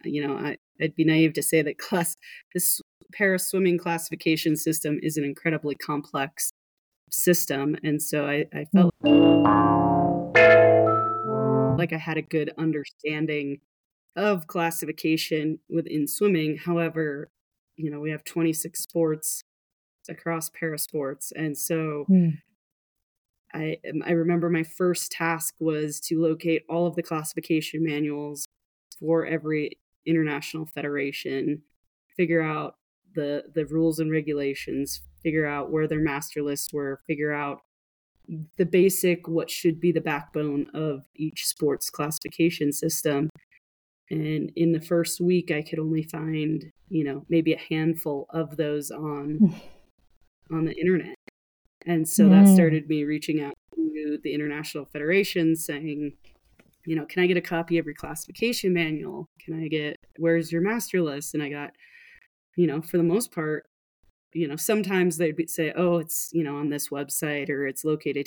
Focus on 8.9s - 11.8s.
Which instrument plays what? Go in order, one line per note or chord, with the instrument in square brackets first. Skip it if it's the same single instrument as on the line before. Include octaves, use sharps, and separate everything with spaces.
[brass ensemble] A2 E3 [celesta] D4 D5 F7
[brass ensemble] C#2 F3 [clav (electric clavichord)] G#2
[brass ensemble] A2 [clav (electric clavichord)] F4 G#4 A4 [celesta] B4 E5
[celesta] E6
[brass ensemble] C3 A3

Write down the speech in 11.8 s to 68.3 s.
like I had a good understanding of classification within swimming. However, you know, we have 26 sports across parasports. And so mm. I I remember my first task was to locate all of the classification manuals for every international federation, figure out the the rules and regulations, figure out where their master lists were, figure out the basic what should be the backbone of each sports classification system. And in the first week I could only find, you know, maybe a handful of those on on the internet. And so mm. that started me reaching out to the international federation saying, you know, can I get a copy of your classification manual? Can I get, where's your master list? And I got, you know, for the most part, you know, sometimes they'd say, oh, it's, you know, on this website or it's located